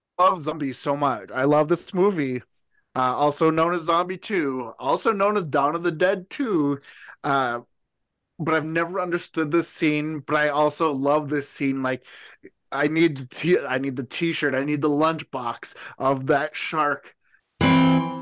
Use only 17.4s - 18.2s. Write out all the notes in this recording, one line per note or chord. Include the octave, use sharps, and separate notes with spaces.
E3 C4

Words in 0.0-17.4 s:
love zombies so much. I love this movie, uh, also known as Zombie Two, also known as Dawn of the Dead Two. Uh, but I've never understood this scene. But I also love this scene. Like, I need the t- I need the T-shirt. I need the lunchbox of that shark